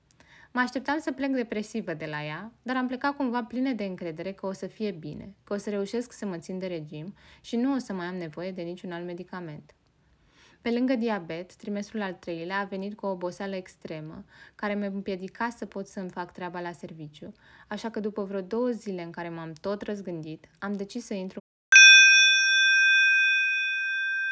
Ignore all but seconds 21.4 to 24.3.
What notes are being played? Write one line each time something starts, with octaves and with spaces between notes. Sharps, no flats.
G6 D#7